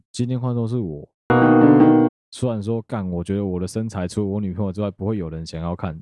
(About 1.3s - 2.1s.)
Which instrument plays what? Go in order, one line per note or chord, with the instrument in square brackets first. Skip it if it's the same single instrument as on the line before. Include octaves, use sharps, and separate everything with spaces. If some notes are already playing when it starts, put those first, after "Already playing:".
Already playing: [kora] B2 A#3 D#4 F#4
[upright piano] D#3
D3
D#3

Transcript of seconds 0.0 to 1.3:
今天换作是我。